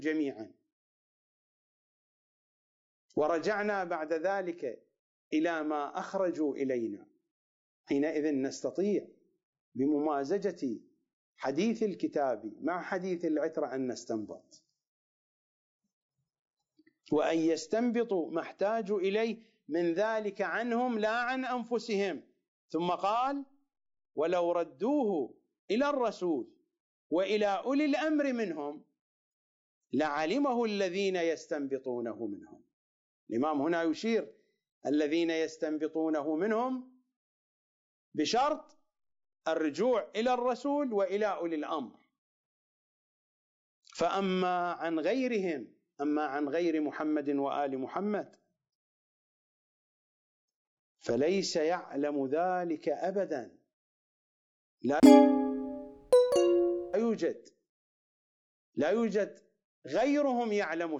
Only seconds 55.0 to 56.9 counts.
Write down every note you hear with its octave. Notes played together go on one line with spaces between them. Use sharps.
C4 D4 G#4 D5 G#5
B4
F4 C#5